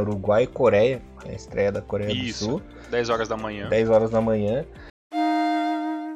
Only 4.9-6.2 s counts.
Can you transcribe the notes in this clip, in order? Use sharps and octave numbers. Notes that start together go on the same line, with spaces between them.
D#4 F5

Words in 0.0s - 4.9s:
Uruguai e Coreia, a estreia da Coreia Isso, do Sul. 10 horas da manhã. 10 horas da manhã.